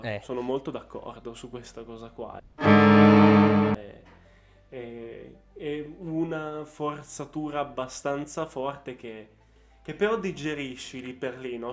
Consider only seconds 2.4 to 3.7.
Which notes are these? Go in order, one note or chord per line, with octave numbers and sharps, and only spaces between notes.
G#2 D3 D#3